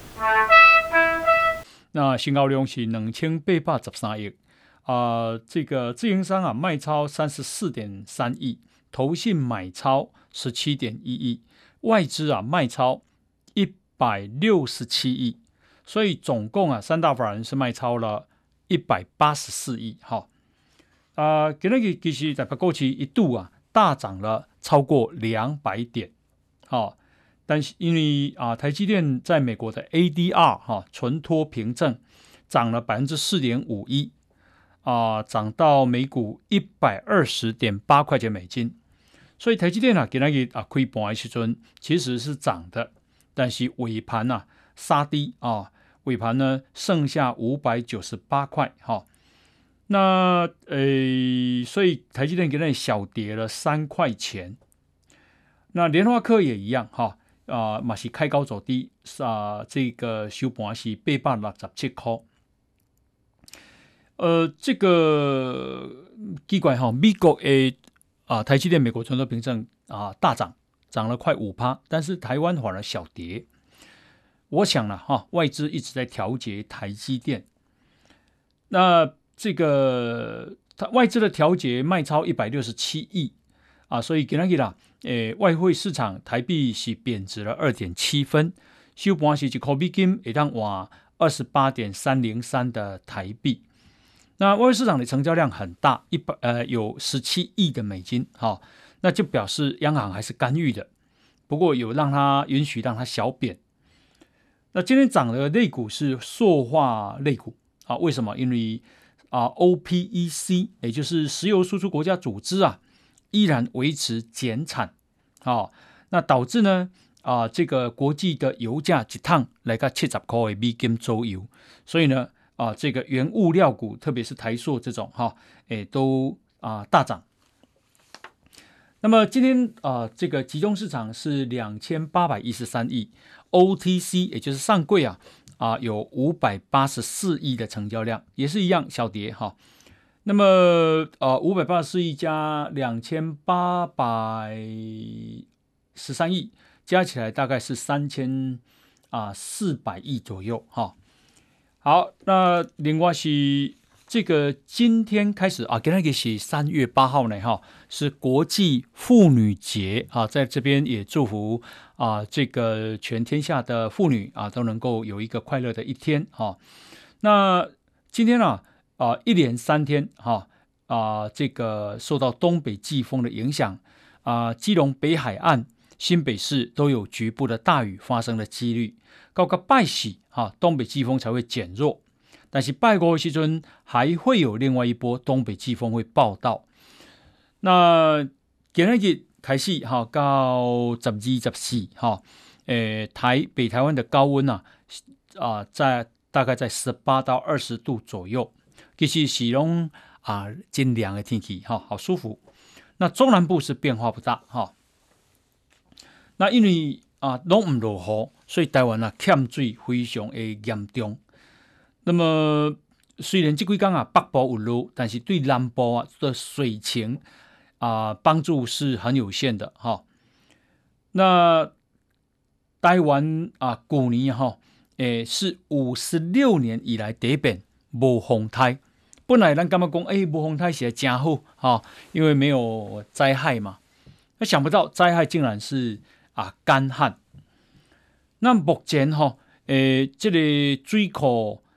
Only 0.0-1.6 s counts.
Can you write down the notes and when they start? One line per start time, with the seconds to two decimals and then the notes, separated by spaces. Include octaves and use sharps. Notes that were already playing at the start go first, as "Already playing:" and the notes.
0.19 A3
0.48 E5
0.92 E4
1.24 E5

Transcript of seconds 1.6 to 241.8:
那成交量是两千八百十三亿。啊，这个自营商啊卖超三十四点三亿，投信买超十七点一亿，外资啊卖超一百六十七亿，所以总共啊三大法人是卖超了一百八十四亿哈。啊，今日其实在过去一度啊大涨了超过两百点，好、但是因为啊台积电在美国的 ADR 哈存托凭证 涨了百分之四点五一，啊涨到每股一百二十点八块钱美金，所以台积电啊今日啊开盘的时阵其实是涨的，但是尾盘啊杀低啊尾盘呢剩下五百九十八块哈。那诶，所以台积电给那小跌了三块钱。那联发科也一样哈啊，嘛是开高走低啊，这个收盘是八百六十七块。呃，这个奇怪哈，美国诶啊，台积电美国存托凭证啊大涨，涨了快五趴，但是台湾反而小跌。我想了哈，外资一直在调节台积电，那。这个它外资的调节卖超一百六十七亿啊，所以给它给啦，诶，外汇市场台币是贬值了二点七分，收盘是一块美金也当哇二十八点三零三的台币。那外汇市场的成交量很大，一百呃有十七亿的美金，哈、哦，那就表示央行还是干预的，不过有让它允许让它小贬。那今天涨的类股是塑化类股啊，为什么？因为 啊，OPEC 也就是石油输出国家组织啊，依然维持减产，啊、那导致呢啊，这个国际的油价一趟来个七十块的美金左右，所以呢啊，这个原物料股，特别是台塑这种哈，诶、哦，都啊大涨。那么今天啊，这个集中市场是两千八百一十三亿，OTC 也就是上柜啊。啊，有五百八十四亿的成交量，也是一样小跌哈。那么，呃，五百八十四亿加两千八百十三亿，加起来大概是三千啊四百亿左右哈。好，那另外是。这个今天开始啊，今天是三月八号呢，哈，是国际妇女节啊，在这边也祝福啊，这个全天下的妇女啊都能够有一个快乐的一天哈。那今天呢啊，一连三天哈啊，这个受到东北季风的影响啊，基隆北海岸、新北市都有局部的大雨发生的几率，高个拜喜哈，东北季风才会减弱。但是拜过时阵还会有另外一波东北季风会报到。那今日开始哈，到十二十四哈，诶，台北台湾的高温啊，啊，在大概在十八到二十度左右，其实是拢啊，真凉的天气哈，好舒服。那中南部是变化不大哈。那因为啊，拢唔落雨，所以台湾啊欠水非常的严重。那么虽然这几天啊北部有落，但是对南部啊的水情啊帮助是很有限的哈。那台湾啊，去年哈诶是五十六年以来第一遍无风台。本来咱感觉讲诶无风台是真好哈，因为没有灾害嘛。那想不到灾害竟然是啊干旱。那目前哈诶这里水库。